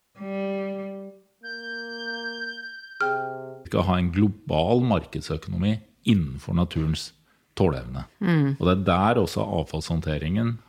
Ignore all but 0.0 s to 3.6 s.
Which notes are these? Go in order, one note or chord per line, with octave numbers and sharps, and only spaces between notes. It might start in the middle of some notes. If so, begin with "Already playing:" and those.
G3
A#3 G6
C3 G#4 G5 F6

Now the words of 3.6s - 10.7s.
skal, ha en global markedsøkonomi innenfor naturens tåleevne. Mm. Og det er der også avfallshåndteringen